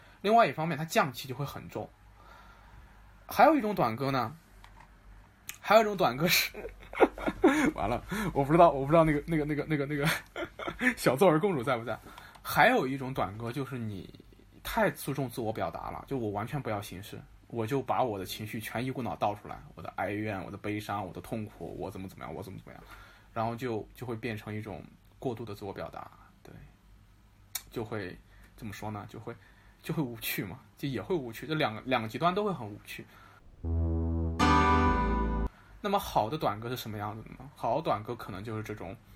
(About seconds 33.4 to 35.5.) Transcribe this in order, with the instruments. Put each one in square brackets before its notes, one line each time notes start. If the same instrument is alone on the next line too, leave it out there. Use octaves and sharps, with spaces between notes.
[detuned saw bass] E2
[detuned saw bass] D#2 [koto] G3 B3 D4
[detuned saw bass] E2
A1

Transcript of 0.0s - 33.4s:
另外一方面它降气就会很重。还有一种短歌呢。还有一种短歌是，完了，我不知道，我不知道那个那个那个那个那个小作文公主在不在？还有一种短歌就是你太注重自我表达了，就我完全不要形式，我就把我的情绪全一股脑倒出来，我的哀怨，我的悲伤，我的痛苦，我怎么怎么样，我怎么怎么样，然后就就会变成一种过度的自我表达，对，就会怎么说呢？就会就会无趣嘛，就也会无趣，这两个两个极端都会很无趣。